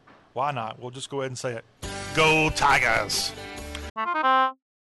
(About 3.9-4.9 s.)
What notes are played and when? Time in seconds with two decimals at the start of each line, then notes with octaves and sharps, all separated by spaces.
3.97 A3
4.06 F4
4.14 D#4
4.23 C4